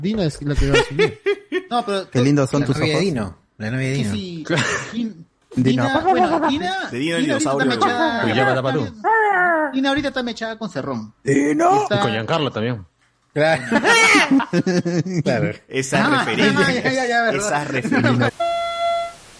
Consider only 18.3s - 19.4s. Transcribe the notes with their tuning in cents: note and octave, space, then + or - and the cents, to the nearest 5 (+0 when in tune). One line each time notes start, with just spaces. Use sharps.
F5 -45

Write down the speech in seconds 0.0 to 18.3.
Dina es la que va a asumir. No, pero Qué lindos son tus ojos. Dino. La novia de que Dino. si- Din- Dino. Dina, bueno, Dina, De Dino el Dina Dina ahorita está mechada con Cerrón. ¡Dino! Está- Y con Giancarlo también. Claro. claro. Esas Ah, ya, ya, ya, no